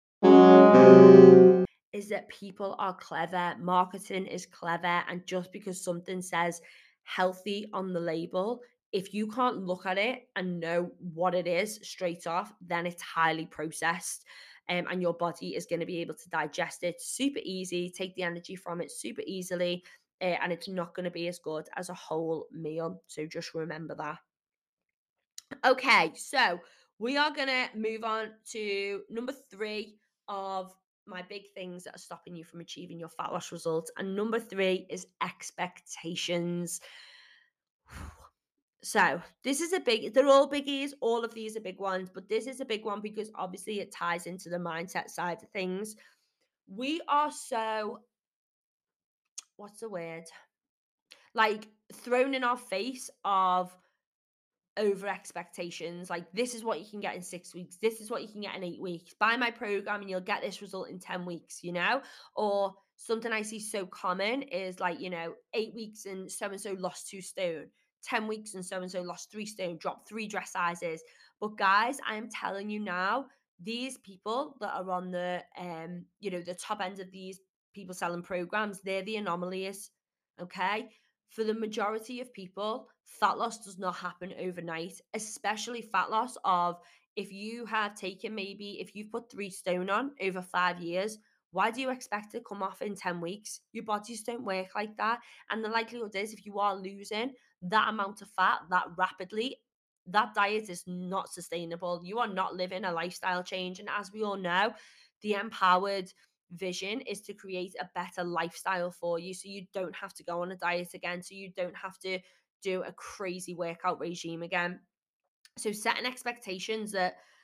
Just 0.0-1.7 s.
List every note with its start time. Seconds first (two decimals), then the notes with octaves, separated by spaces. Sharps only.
0.24 F#3 G#3 C#4
0.73 C3 F#3